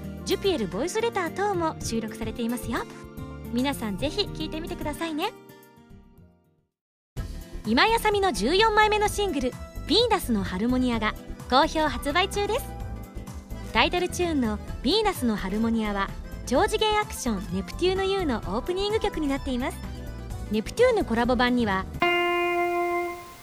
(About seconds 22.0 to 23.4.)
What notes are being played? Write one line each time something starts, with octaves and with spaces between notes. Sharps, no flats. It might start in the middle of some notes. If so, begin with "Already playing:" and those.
F4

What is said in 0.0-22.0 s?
ジュピエルボイスレター等も収録されていますよ。皆さんぜひ聴いてみてくださいね。今井麻美の14枚目のシングル「ヴィーナスのハルモニア」が好評発売中です。タイトルチューンの「ヴィーナスのハルモニア」は 超次元アクション「ネプテューヌ U」のオープニング曲になっています。ネプテューヌコラボ版には